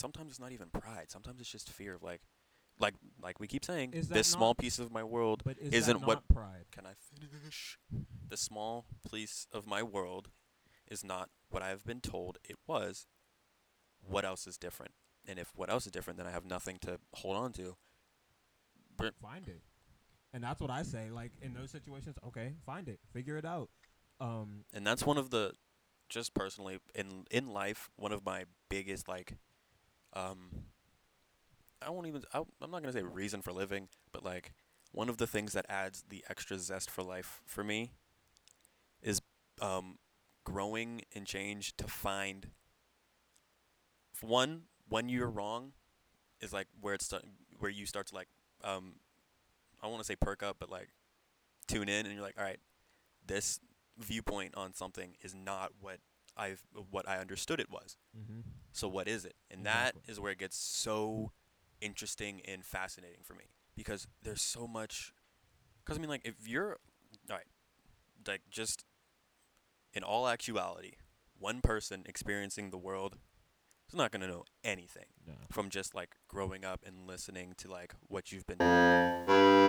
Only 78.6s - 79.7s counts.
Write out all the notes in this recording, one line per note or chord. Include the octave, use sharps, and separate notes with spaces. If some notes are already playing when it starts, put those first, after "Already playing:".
Already playing: F2
G2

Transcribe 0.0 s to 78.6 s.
sometimes it's not even pride. Sometimes it's just fear of like like like we keep saying this small not- piece of my world But is Isn't that what- pride? can I finish? The small piece of my world is not what I've been told it was. What else is different? And if what else is different, then I have nothing to hold on to. Br- Find it. And that's what I say. Like in those situations, okay, find it, figure it out. Um, and that's one of the just personally in in life one of my biggest like um i won't even I, i'm not to say reason for living but like one of the things that adds the extra zest for life for me is um growing and change to find one when you're wrong is like where it's where you start to like um i want to say perk up but like tune in and you're like all right this viewpoint on something is not what I've what I understood it was. mm-hmm. So what is it? And that Exactly. is where it gets so interesting and fascinating for me because there's so much. Because I mean, like, if you're all right, like just in all actuality, one person experiencing the world is not gonna know anything No. from just like growing up and listening to like what you've been